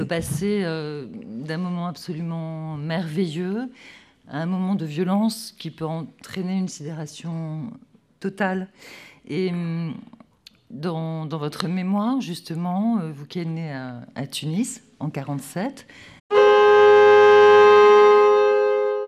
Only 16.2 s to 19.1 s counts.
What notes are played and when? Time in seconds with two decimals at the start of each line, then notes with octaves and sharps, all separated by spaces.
16.31 G#4 C5